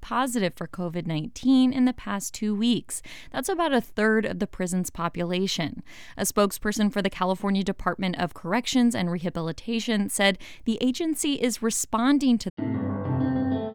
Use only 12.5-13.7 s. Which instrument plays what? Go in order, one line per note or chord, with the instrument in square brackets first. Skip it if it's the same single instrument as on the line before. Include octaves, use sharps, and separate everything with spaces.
[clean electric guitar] A2 [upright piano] C3
[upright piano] G1 [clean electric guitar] G2
[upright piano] G1
[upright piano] F2 [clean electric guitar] C3
[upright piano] C3 [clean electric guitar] C4
[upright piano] G1 [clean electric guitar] C4
[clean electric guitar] A3